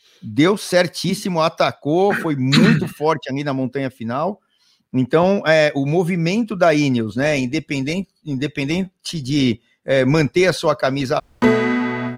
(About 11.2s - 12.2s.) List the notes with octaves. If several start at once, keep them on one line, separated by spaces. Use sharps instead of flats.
B2 A3